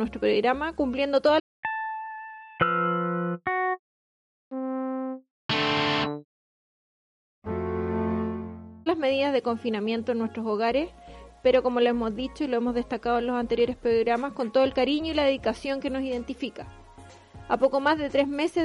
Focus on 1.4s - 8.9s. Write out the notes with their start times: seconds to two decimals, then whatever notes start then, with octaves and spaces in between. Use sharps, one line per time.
1.65 A5
2.61 F3 B4 E6 F6
3.47 F#4
4.52 C4
5.51 D3 A3 C4
7.46 F2 A3 F#4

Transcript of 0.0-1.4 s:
nuestro programa, cumpliendo todas